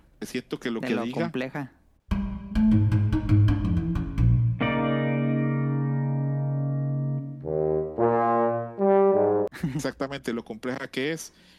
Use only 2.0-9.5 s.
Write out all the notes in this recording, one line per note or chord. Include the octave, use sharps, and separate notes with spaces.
G3
A3
G#2
G#2
D#4
G#2
D4
F2
E3
C#3
A#1
C#3 A#3 D#4 D5
D#2
A#2
G3
G#2